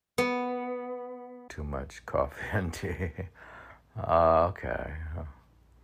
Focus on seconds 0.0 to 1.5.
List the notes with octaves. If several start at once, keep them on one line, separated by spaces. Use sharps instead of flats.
B3